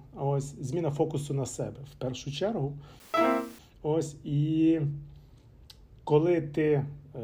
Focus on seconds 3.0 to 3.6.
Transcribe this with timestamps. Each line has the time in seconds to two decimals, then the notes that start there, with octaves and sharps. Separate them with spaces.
3.14 E5
3.17 E4
3.21 A#3
3.24 C4